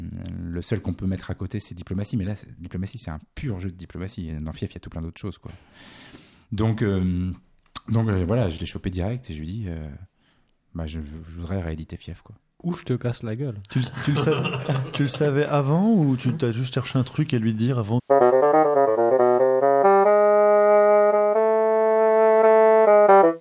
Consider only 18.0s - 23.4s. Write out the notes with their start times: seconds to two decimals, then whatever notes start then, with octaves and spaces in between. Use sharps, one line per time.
18.10 C#3
18.20 B2
18.32 C3
18.42 D3
18.53 D#3
18.64 D3
18.75 C#3
18.86 A2
18.97 A#2
19.11 C3
19.19 B2
19.39 C3
19.61 C#3
19.83 G3
20.05 G#3
21.12 G#3
21.35 A3
22.43 A3
22.87 G#3
23.08 G3
23.23 E3